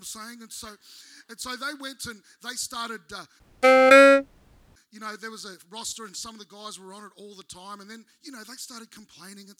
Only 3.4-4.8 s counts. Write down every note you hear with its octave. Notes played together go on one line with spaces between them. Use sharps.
C4
C#4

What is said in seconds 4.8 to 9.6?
you know, there was a roster, and some of the guys were on it all the time. And then, you know, they started complaining at